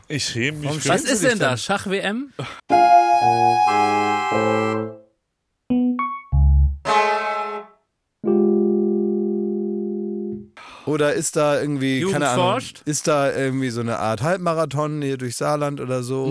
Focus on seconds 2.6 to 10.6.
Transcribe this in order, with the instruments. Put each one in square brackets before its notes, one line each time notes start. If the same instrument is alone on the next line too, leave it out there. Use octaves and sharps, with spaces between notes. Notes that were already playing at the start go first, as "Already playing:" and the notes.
[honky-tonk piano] F4 F5 [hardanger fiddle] G#5
[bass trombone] A#2 [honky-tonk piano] F#5
[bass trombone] G#2 [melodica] G4 C6 E6
[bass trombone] A2 [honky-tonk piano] C5
[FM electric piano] B3
C#6
C#2
[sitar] F#3 G#3 A3
[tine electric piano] G#3 F4 G4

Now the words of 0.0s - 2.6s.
Ich schäme mich. Warum für- Was ist denn da? Schach-WM?